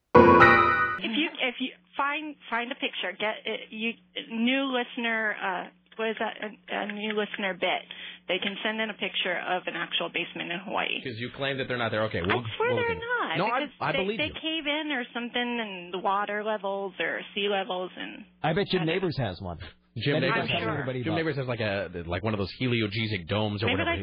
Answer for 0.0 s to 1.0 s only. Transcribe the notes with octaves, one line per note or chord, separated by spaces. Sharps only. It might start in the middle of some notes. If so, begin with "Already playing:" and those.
F2 A#3 B4 C#6
D#6 E6 F#6 A#6 B6 D7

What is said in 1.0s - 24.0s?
If you if you find find a picture, get it, you new listener. uh what is that? A, a new listener bit. They can send in a picture of an actual basement in Hawaii. Because you claim that they're not there. Okay, we'll, I swear we'll they're not. No, I, I they, believe they you. cave in or something, and the water levels or sea levels, and I bet your Nabors has one. Jim Nabors, was telling everybody Jim. Nabors has like a like one of those heliogesic domes or maybe whatever.